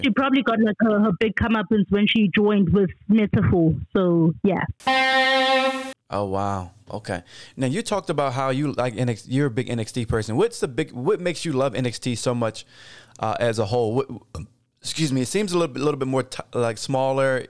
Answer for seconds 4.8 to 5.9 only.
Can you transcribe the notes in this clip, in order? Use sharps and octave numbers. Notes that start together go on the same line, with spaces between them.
C4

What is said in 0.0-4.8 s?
she probably got like her, her big comeuppance when she joined with Meta-Four. So yeah.